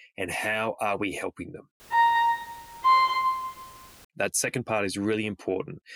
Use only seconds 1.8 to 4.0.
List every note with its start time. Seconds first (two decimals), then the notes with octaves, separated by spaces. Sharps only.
1.93 A#5
2.85 C6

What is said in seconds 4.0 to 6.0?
That second part is really important.